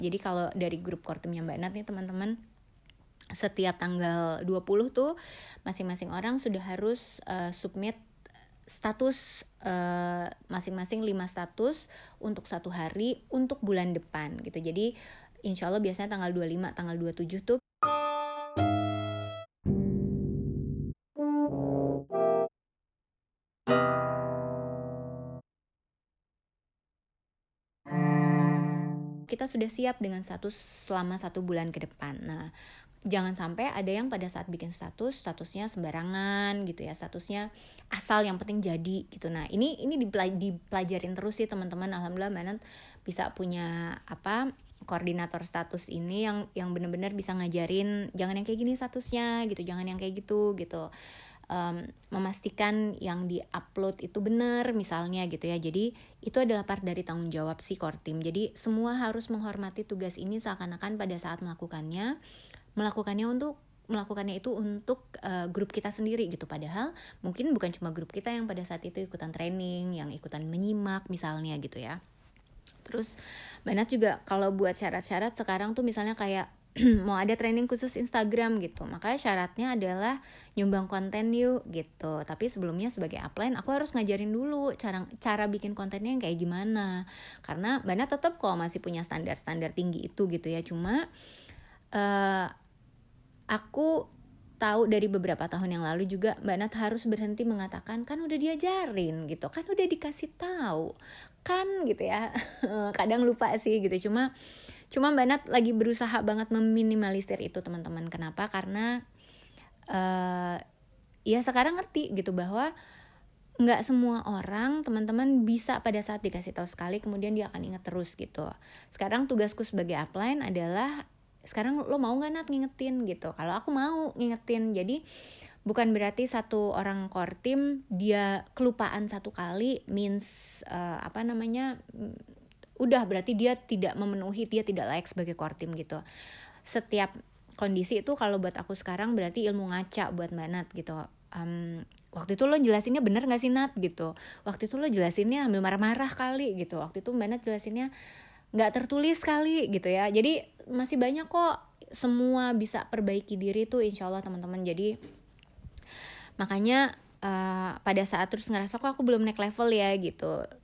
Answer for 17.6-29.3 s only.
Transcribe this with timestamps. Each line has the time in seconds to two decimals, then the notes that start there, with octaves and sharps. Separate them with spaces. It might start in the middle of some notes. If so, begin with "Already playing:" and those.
17.83 D4 A5 D#6
18.56 G#2 E5 F5
19.66 G1 C#2 A#2 G3
21.18 D4
21.48 C2 F2 C#3
22.12 C3 F3 A#3 G4 A#4 E5
23.67 E2 C3 B4 D#5 F6
27.87 D3 F3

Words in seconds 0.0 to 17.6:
Jadi kalau dari grup kortimnya Mbak Nat nih teman-teman setiap tanggal 20 tuh masing-masing orang sudah harus uh, submit status eh, masing-masing uh, 5 status untuk satu hari untuk bulan depan gitu. Jadi insya Allah biasanya tanggal 25, tanggal 27 tuh